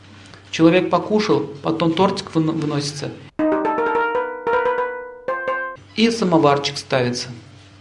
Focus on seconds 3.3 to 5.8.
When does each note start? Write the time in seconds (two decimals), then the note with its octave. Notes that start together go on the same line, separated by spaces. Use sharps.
3.39 D#4
3.52 G4
3.65 A4
3.78 A#4
3.86 A4
3.95 A#4
4.15 B4
4.47 A#4
4.53 B4
4.65 B4
4.78 B4
5.28 C5
5.48 C5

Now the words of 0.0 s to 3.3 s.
Человек покушал, потом тортик выносится,